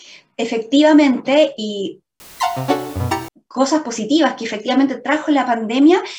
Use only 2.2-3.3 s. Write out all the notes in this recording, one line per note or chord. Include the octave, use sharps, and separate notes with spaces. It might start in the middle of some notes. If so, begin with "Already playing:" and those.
F5 F#5 A5 A#5 C6 B6
C3
C#4 D4 F#4 A4
F#2 B2
E4 G4 A#5 A6 C#7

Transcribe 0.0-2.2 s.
Efectivamente, y